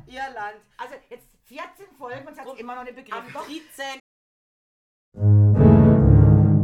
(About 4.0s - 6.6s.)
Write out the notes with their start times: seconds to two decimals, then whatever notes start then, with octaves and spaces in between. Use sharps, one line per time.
5.17 G#2
5.55 G1 D#2 C#3 E3 G#3 A3
5.96 C#2 G#2 D3 D#3